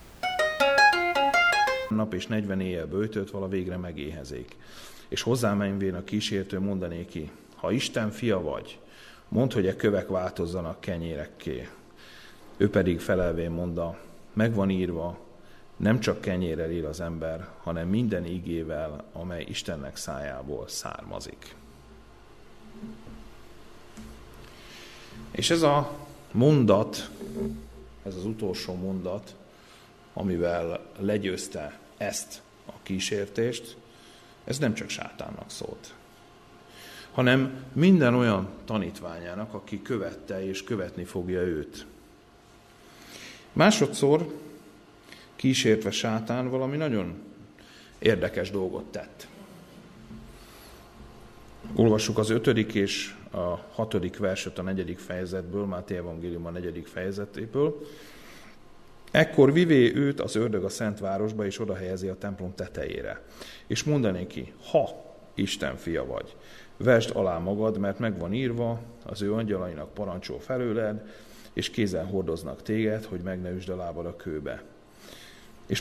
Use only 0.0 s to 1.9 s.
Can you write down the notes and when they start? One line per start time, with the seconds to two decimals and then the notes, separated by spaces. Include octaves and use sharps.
0.23 F#5
0.39 D#5
0.60 C#4
0.78 G#5
0.93 F4
1.15 C#4
1.34 F5
1.52 G#5
1.67 C5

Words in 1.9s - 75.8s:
nap és 40 éjjel bőtölt, vala végre megéhezik. És hozzámenvén a kísértő mondanéki, ha Isten fia vagy, mondd, hogy e kövek változzanak kenyérekké. Ő pedig felelvén mondta, megvan írva, nem csak kenyérrel él az ember, hanem minden ígével, amely Istennek szájából származik. És ez a mondat, ez az utolsó mondat, amivel legyőzte ezt a kísértést, ez nem csak sátánnak szólt, hanem minden olyan tanítványának, aki követte és követni fogja őt. Másodszor kísértve sátán valami nagyon érdekes dolgot tett. Olvassuk az ötödik és a hatodik verset a negyedik fejezetből, Máté Evangélium a negyedik fejezetéből. Ekkor vivé őt az ördög a Szent Városba, és oda helyezi a templom tetejére. És mondané ki, ha Isten fia vagy, vesd alá magad, mert megvan írva, az ő angyalainak parancsol felőled, és kézen hordoznak téged, hogy meg ne üsd a lábad a kőbe. És